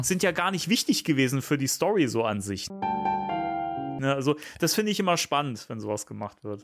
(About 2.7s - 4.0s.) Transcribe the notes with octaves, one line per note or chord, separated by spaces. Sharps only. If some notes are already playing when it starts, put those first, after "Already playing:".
Already playing: G3
D2 G5 A5
G5 A5
E3 F5 G5
C#3